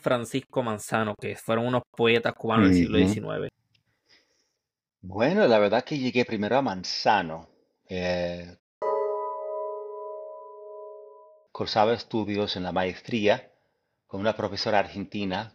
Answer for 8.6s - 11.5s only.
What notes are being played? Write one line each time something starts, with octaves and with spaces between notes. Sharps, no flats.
G#4 A4 C#5 D#5 B5